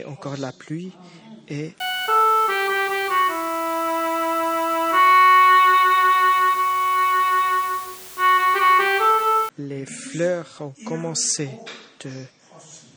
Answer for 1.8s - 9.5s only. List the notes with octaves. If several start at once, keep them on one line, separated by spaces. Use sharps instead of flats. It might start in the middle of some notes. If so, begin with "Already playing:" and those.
Already playing: F#5
A4
G4
G4
G4
F#4
E4
F#4
F#4
F#4
F#4
G4
F#4
G4
A4
A4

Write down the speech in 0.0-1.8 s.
encore la pluie et